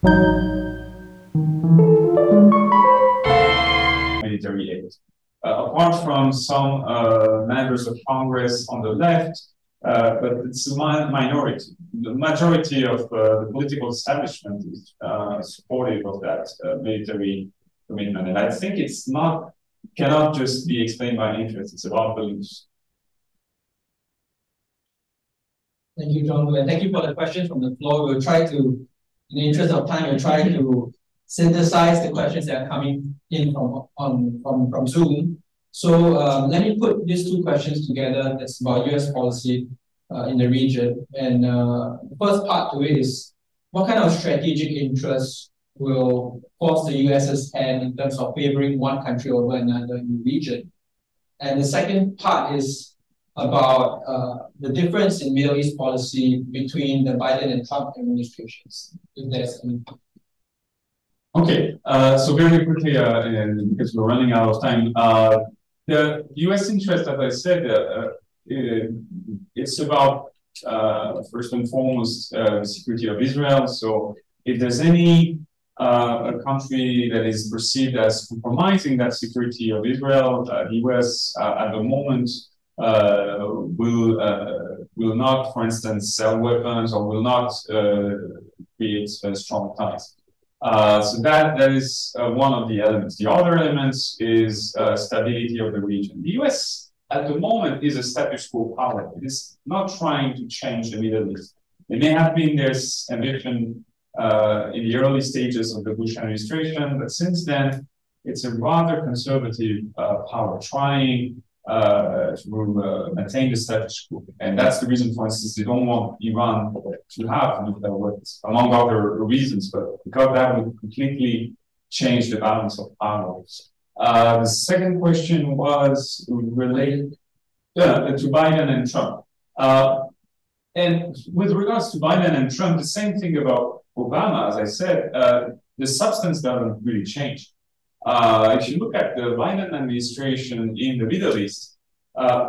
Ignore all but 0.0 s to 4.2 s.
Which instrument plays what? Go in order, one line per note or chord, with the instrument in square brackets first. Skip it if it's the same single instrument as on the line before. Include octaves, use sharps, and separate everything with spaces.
[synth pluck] A1 F#3 D#4 G6
[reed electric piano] D#3
E3
A4
F4
D5
G#3
C#6
B5
C5
[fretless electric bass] D2 C3 C4 [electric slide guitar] E4 F#5 [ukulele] A4 F5 [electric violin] C6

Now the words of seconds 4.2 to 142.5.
military aid. Uh, apart from some uh, members of Congress on the left, but it's a minority. The majority of the political establishment is supportive of that military commitment. And I think it's not cannot just be explained by interest. It's about beliefs. Thank you, John. And thank you for the questions from the floor. We'll try to, in the interest of time, we'll try to synthesize the questions that are coming in from on from, from Zoom. So um, let me put these two questions together. That's about US policy uh, in the region. And uh, the first part to it is what kind of strategic interests will force the US's hand in terms of favoring one country over another in the region? And the second part is about uh, the difference in Middle East policy between the Biden and Trump administrations, if there's. Okay, uh, so very quickly, uh, because we're running out of time, uh, the U.S. interest, as I said, uh, uh, it's about uh, first and foremost security of Israel. So if there's any a country that is perceived as compromising that security of Israel, the U.S. at the moment will will not, for instance, sell weapons or will not create strong ties. Uh, so that, that is uh, one of the elements. The other elements is uh, stability of the region. The US at the moment is a status quo power. It is not trying to change the Middle East. It may have been this ambition uh, in the early stages of the Bush administration, but since then, it's a rather conservative uh, power, trying uh, to uh, maintain the status quo. And that's the reason, for instance, they don't want Iran to have nuclear weapons, among other reasons, but because that would completely change the balance of power. Uh, the second question was related uh, to Biden and Trump. Uh, and with regards to Biden and Trump, the same thing about Obama, as I said, uh, the substance doesn't really change. Uh, if you look at the Biden administration in the Middle East, uh,